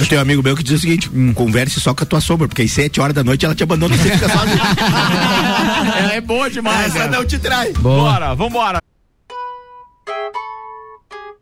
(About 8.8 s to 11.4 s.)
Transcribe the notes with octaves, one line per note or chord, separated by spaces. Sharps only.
B4
G#4 C#5 E5 G5
A4 B5 C#6
G4 G#4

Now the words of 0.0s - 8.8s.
Eu tenho um amigo meu que diz o seguinte: converse só com a tua sombra, porque às sete horas da noite ela te abandona e você fica sozinho. Ela é boa demais. Essa não te trai. Bora, vambora.